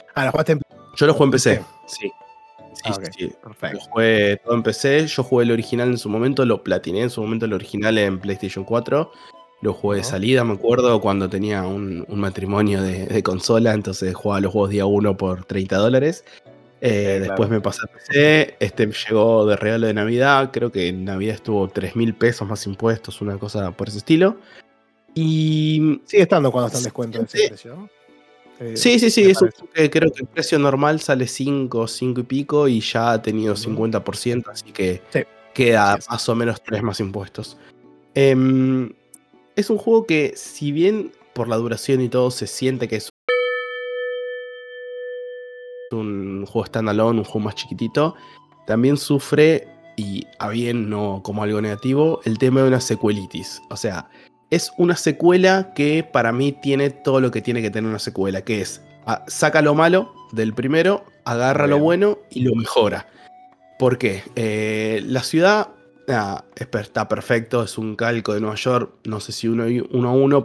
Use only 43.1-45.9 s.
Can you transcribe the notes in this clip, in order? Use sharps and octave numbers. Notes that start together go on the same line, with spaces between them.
B4 A6 G7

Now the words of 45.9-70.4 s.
un juego standalone, un juego más chiquitito, también sufre, y a bien no como algo negativo, el tema de una secuelitis. O sea, es una secuela que para mí tiene todo lo que tiene que tener una secuela, que es ah, saca lo malo del primero, agarra lo bueno y lo mejora. ¿Por qué? Eh, la ciudad está perfecto, es un calco de Nueva York, no sé si uno, uno a uno,